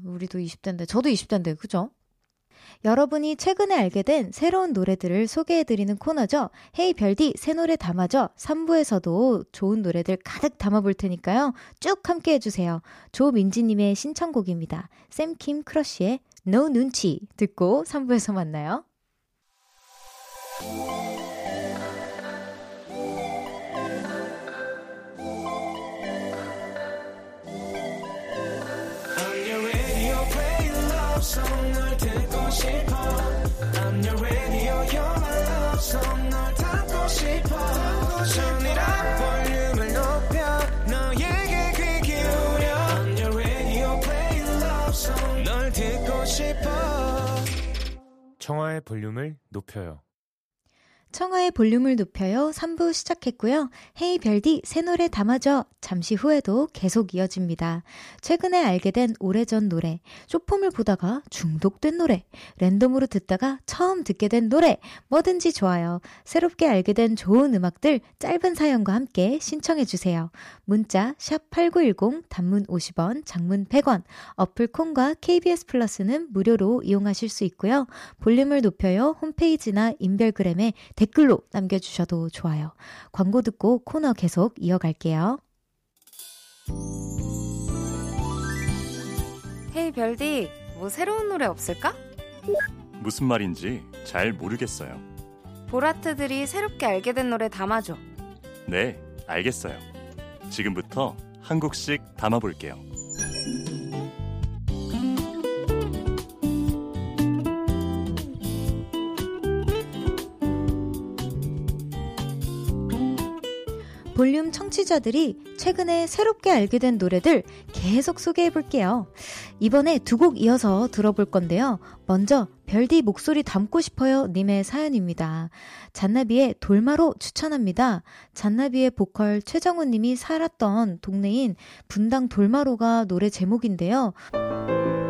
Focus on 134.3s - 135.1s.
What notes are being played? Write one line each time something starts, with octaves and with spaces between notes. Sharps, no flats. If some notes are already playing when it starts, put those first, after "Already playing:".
A2 D5
A2
E3 C5
E3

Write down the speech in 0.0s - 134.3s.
우리도 20대인데, 저도 20대인데, 그죠? 여러분이 최근에 알게 된 새로운 노래들을 소개해드리는 코너죠. 헤이 별디 새 노래 담아줘. 3부에서도 좋은 노래들 가득 담아볼 테니까요. 쭉 함께 해주세요. 조민지님의 신청곡입니다. 샘킴 크러쉬의 No 눈치 듣고 3부에서 만나요. 청하의 볼륨을 높여요 청하의 볼륨을 높여요. 3부 시작했고요. 헤이 별디 새 노래 담아줘. 잠시 후에도 계속 이어집니다. 최근에 알게 된 오래전 노래, 쇼폼을 보다가 중독된 노래, 랜덤으로 듣다가 처음 듣게 된 노래, 뭐든지 좋아요. 새롭게 알게 된 좋은 음악들 짧은 사연과 함께 신청해 주세요. 문자 샵 8910 단문 50원, 장문 100원. 어플 콘과 KBS 플러스는 무료로 이용하실 수 있고요. 볼륨을 높여요. 홈페이지나 인별그램에 댓글로 남겨주셔도 좋아요. 광고 듣고 코너 계속 이어갈게요. 헤이 별디, 뭐 새로운 노래 없을까? 무슨 말인지 잘 모르겠어요. 보라트들이 새롭게 알게 된 노래 담아줘. 네, 알겠어요. 지금부터 한 곡씩 담아볼게요. 볼륨 청취자들이 최근에 새롭게 알게 된 노래들 계속 소개해 볼게요. 이번에 두 곡 이어서 들어볼 건데요. 먼저 별디 목소리 담고 싶어요 님의 사연입니다. 잔나비의 돌마로 추천합니다. 잔나비의 보컬 최정훈 님이 살았던 동네인 분당 돌마로가 노래 제목인데요.